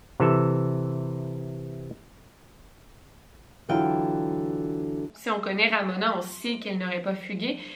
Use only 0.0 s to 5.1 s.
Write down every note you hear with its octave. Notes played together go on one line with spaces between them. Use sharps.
C3 E3 A4 E5
D3 E3 F#3 F4 G5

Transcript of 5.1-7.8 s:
Si on connaît Ramona, on sait qu'elle n'aurait pas fugué.